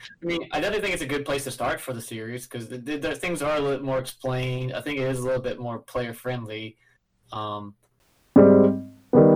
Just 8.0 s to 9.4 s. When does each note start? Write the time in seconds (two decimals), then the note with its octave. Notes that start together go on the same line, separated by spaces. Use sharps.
8.36 G#2 G3 C4
9.13 D#3 G3 B3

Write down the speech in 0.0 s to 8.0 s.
I mean, I definitely think it's a good place to start for the series because the, the, the things are a little more explained. I think it is a little bit more player friendly. Um,